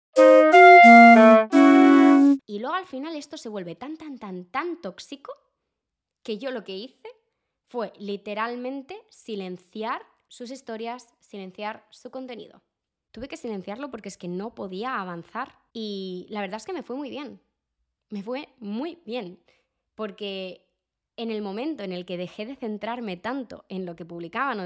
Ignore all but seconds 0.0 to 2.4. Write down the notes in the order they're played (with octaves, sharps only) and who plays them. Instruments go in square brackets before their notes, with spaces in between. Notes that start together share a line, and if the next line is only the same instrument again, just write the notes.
[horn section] D#4 D#5 [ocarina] C5
[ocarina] F#4 [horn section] F5
[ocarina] A#3
[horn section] A3
[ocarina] C#4 [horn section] E4 F#4